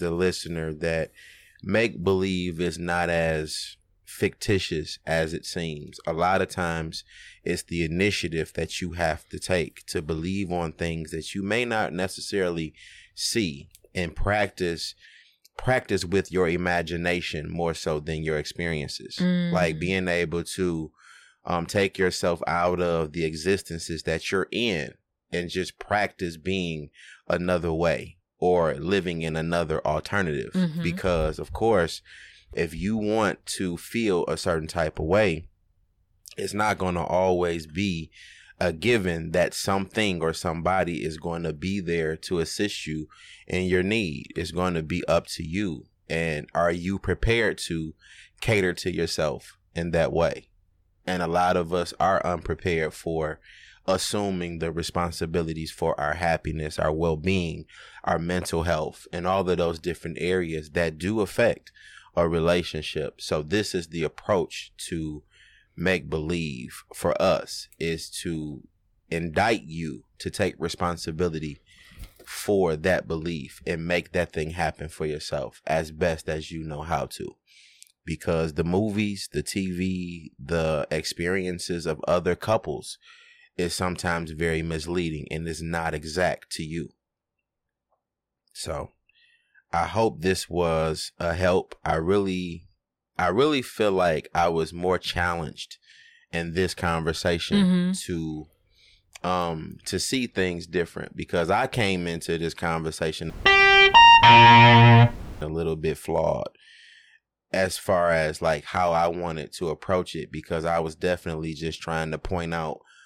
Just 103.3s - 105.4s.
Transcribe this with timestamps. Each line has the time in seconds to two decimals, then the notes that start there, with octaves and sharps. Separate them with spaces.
103.46 G4
103.95 A#5
104.23 A#2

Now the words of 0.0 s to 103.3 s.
the listener that make believe is not as fictitious as it seems. A lot of times it's the initiative that you have to take to believe on things that you may not necessarily see and practice practice with your imagination more so than your experiences. Mm. Like being able to um, take yourself out of the existences that you're in and just practice being another way or living in another alternative. Mm-hmm. Because of course, if you want to feel a certain type of way, it's not going to always be a given that something or somebody is going to be there to assist you in your need. It's going to be up to you. And are you prepared to cater to yourself in that way? And a lot of us are unprepared for assuming the responsibilities for our happiness, our well-being, our mental health, and all of those different areas that do affect a relationship. So this is the approach to make believe for us is to indict you to take responsibility for that belief and make that thing happen for yourself as best as you know how to. Because the movies, the TV, the experiences of other couples is sometimes very misleading and is not exact to you. So I hope this was a help. I really, I really feel like I was more challenged in this conversation mm-hmm. to, um, to see things different because I came into this conversation